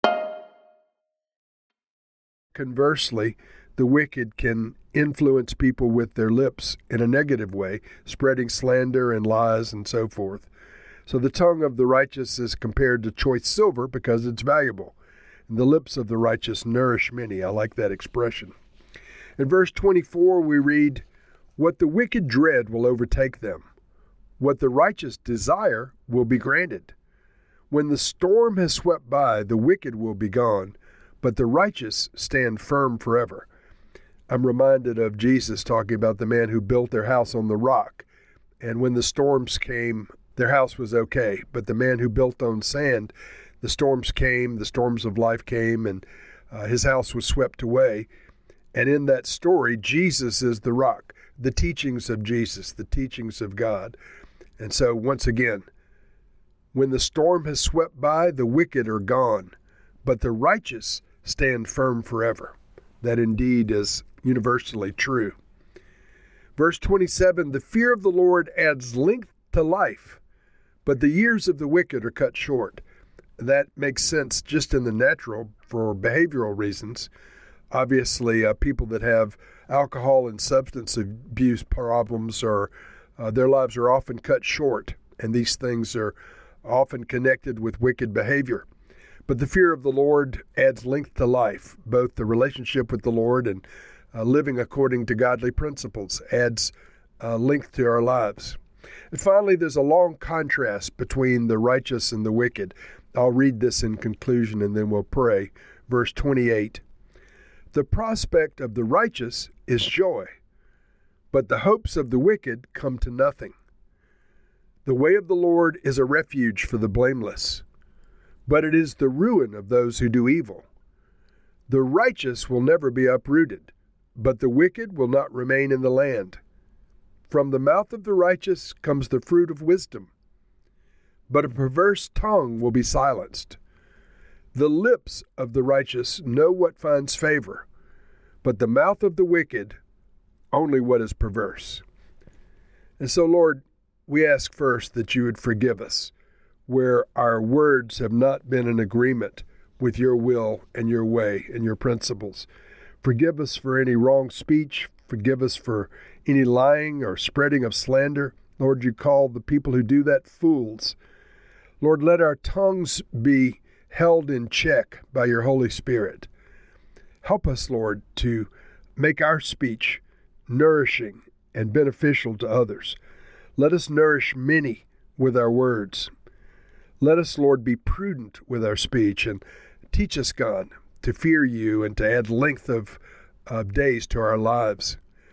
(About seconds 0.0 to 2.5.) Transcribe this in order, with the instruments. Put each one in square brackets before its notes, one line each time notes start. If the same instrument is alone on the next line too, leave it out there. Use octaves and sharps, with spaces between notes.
[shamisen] D#5 F5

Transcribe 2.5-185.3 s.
conversely, the wicked can influence people with their lips in a negative way, spreading slander and lies and so forth. So the tongue of the righteous is compared to choice silver because it's valuable. And the lips of the righteous nourish many. I like that expression. In verse 24, we read, What the wicked dread will overtake them, what the righteous desire will be granted. When the storm has swept by, the wicked will be gone, but the righteous stand firm forever. I'm reminded of Jesus talking about the man who built their house on the rock. And when the storms came, their house was okay. But the man who built on sand, the storms came, the storms of life came, and uh, his house was swept away. And in that story, Jesus is the rock, the teachings of Jesus, the teachings of God. And so, once again, when the storm has swept by, the wicked are gone, but the righteous stand firm forever. That indeed is universally true. Verse 27 The fear of the Lord adds length to life, but the years of the wicked are cut short. That makes sense just in the natural for behavioral reasons. Obviously, uh, people that have alcohol and substance abuse problems are uh, their lives are often cut short, and these things are often connected with wicked behavior. But the fear of the Lord adds length to life. Both the relationship with the Lord and uh, living according to godly principles adds uh, length to our lives. And finally, there's a long contrast between the righteous and the wicked. I'll read this in conclusion and then we'll pray. Verse 28 the prospect of the righteous is joy, but the hopes of the wicked come to nothing. The way of the Lord is a refuge for the blameless, but it is the ruin of those who do evil. The righteous will never be uprooted, but the wicked will not remain in the land. From the mouth of the righteous comes the fruit of wisdom, but a perverse tongue will be silenced. The lips of the righteous know what finds favor, but the mouth of the wicked only what is perverse. And so, Lord, we ask first that you would forgive us where our words have not been in agreement with your will and your way and your principles. Forgive us for any wrong speech, Forgive us for any lying or spreading of slander. Lord, you call the people who do that fools. Lord, let our tongues be held in check by your Holy Spirit. Help us, Lord, to make our speech nourishing and beneficial to others. Let us nourish many with our words. Let us, Lord, be prudent with our speech and teach us, God, to fear you and to add length of, of days to our lives.